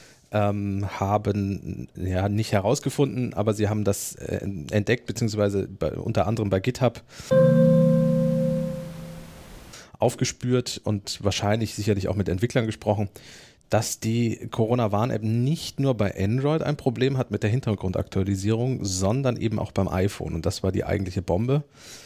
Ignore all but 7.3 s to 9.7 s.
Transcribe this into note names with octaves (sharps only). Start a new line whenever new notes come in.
C#3 E3 G3 A#3 C5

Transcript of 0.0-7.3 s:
ähm, haben ja nicht herausgefunden, aber sie haben das äh, entdeckt, beziehungsweise bei, unter anderem bei GitHub